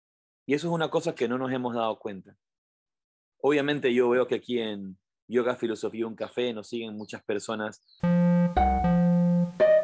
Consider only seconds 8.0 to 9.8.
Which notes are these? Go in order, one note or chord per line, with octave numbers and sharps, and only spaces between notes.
F3
C2 F#5
F3
D5 D#5